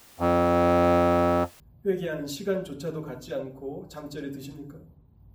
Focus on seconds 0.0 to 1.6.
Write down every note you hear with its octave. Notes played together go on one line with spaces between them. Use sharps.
F2